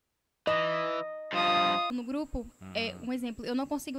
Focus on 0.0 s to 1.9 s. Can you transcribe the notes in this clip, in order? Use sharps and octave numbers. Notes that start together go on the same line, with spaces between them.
E3 D#5
G2 F3 F4 D#6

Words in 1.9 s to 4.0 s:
no grupo, é um exemplo, eu não consigo